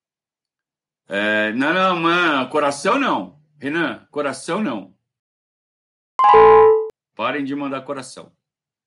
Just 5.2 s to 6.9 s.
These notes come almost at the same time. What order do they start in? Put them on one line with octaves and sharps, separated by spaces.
C6 G#5 B5 A4